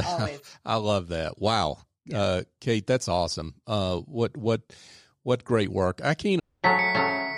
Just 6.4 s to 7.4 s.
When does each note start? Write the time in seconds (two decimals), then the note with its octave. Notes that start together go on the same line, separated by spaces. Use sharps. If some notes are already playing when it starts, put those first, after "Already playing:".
6.64 C#3 F#3 A3 C#4 B6
6.79 C#7
6.95 C#3 F#3 A3 C#4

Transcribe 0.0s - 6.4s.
Always. I love that. Wow. Yeah. Uh, Kate, that's awesome. Uh, what, what, what great work. I can't